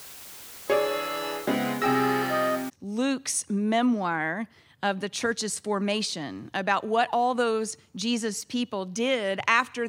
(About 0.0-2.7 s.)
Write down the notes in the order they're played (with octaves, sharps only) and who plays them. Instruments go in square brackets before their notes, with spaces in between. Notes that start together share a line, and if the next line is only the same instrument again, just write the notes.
[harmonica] E3 D4 E6 [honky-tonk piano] G#4 [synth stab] C#5 D5
[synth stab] C#3 [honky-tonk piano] G#3 B3 [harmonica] C4 E4 F#5
[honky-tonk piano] C3 G5 A#6 [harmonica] F3 G3 [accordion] G#4 [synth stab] E6
[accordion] D#5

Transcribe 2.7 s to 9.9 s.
Luke's memoir of the church's formation, about what all those Jesus people did after